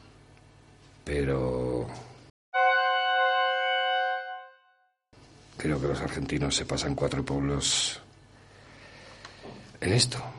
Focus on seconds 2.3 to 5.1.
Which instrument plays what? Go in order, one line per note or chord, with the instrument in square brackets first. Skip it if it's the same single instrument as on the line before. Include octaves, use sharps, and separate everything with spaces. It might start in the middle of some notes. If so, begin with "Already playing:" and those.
[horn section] C5 F#5